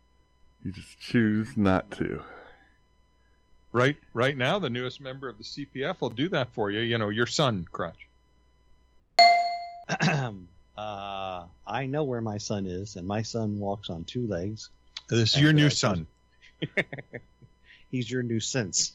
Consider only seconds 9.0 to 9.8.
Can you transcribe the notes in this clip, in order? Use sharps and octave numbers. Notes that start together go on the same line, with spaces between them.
F5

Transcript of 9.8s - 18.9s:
uh, I know where my son is, and my son walks on two legs. This is your uh, new just- son. He's your new sense.